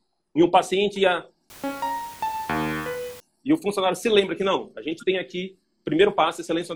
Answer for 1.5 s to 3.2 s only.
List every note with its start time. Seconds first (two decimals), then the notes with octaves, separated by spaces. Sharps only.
1.64 C#4
1.82 A#5
2.22 A5
2.49 D#2
2.86 B4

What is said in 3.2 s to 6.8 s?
e o funcionário se lembra que não, a gente tem aqui primeiro passo, excelência no